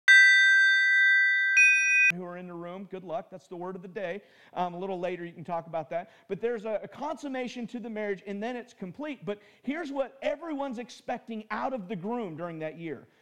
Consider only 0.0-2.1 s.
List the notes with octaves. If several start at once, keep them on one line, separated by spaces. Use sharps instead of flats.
G6 B6
D#7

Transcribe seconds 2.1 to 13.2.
who are in the room. Good luck. That's the word of the day. Um, a little later, you can talk about that. But there's a, a consummation to the marriage, and then it's complete. But here's what everyone's expecting out of the groom during that year